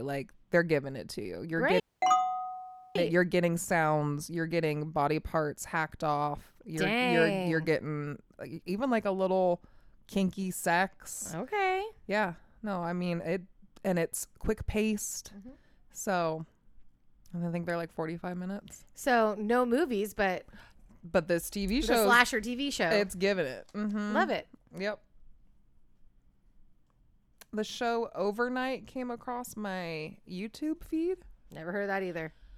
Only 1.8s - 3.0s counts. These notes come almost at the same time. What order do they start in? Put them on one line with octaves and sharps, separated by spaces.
F#5 C6 D#6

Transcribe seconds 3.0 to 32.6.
getting you're getting sounds, you're getting body parts hacked off. You're you're Dang. you're getting like, even like a little kinky sex. Okay. Yeah. No, I mean it and it's quick paced. Mm-hmm. So and I think they're like 45 minutes. So no movies, but But this TV the show slasher TV show. it's giving it. Mm-hmm. Love it. Yep. the show Overnight came across my YouTube feed. Never heard of that either.